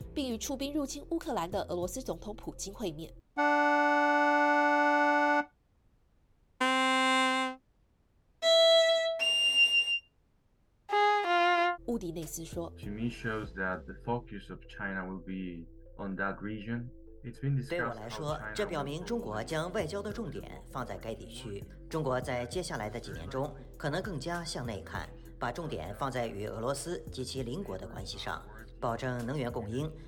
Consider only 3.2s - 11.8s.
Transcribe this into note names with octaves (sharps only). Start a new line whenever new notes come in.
D4 F#5
C4
E5
F7
G#4
F4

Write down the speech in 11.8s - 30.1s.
乌迪内斯说：“对我来说，这表明中国将外交的重点放在该地区。中国在接下来的几年中，可能更加向内看，把重点放在与俄罗斯及其邻国的关系上，保证能源供应，